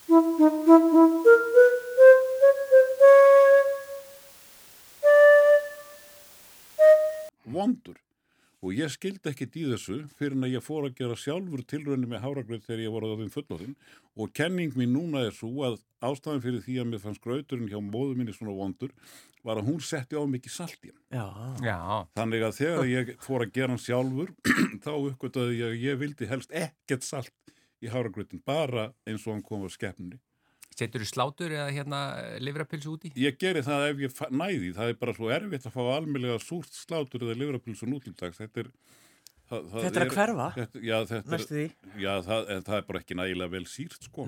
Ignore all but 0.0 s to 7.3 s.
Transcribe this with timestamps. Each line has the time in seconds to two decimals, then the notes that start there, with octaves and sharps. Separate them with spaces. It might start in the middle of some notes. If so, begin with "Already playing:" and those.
0.09 E4
0.38 D#4
0.67 E4
0.92 D#4
0.95 E4
1.25 A#4
1.55 B4
1.98 C5
2.41 C#5
2.71 C5
3.00 C#5
5.04 D5
6.79 D#5